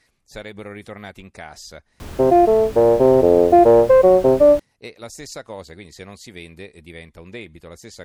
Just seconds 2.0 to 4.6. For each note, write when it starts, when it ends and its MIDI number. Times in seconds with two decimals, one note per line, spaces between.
2.19 2.27 48
2.31 2.45 65
2.47 2.65 57
2.75 2.94 46
3.00 3.19 48
3.22 3.47 41
3.53 3.64 65
3.65 3.81 46
3.89 4.02 72
4.03 4.17 54
4.24 4.34 48
4.40 4.53 62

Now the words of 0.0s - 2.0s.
sarebbero ritornati in cassa.